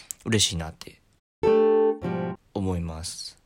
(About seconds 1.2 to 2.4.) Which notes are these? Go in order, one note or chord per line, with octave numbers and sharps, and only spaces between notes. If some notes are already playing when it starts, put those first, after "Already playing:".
A3 D4 G4 A4
G#2 B2 F3 G3